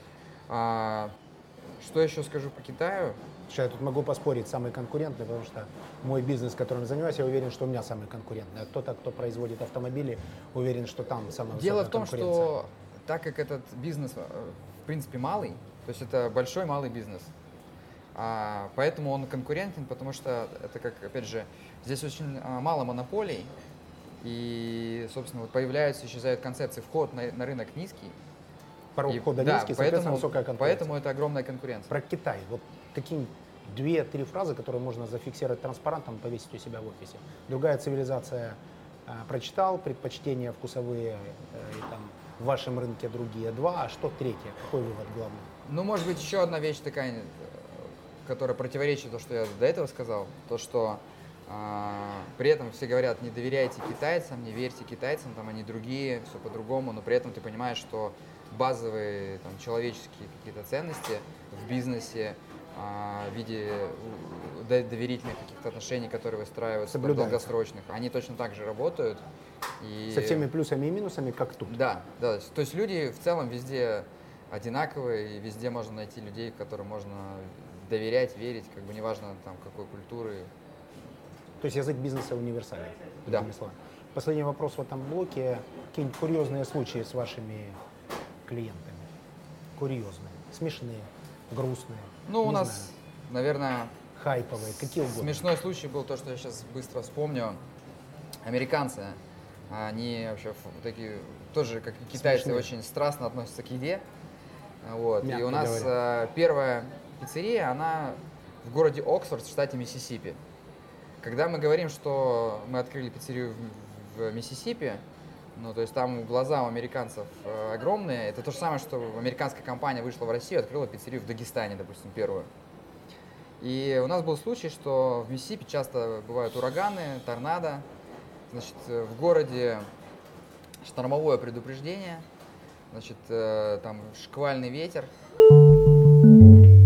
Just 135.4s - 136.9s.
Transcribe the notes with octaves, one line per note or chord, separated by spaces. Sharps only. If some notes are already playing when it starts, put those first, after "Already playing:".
Already playing: A4
D3
G1
D3
D3
A3
G2
G2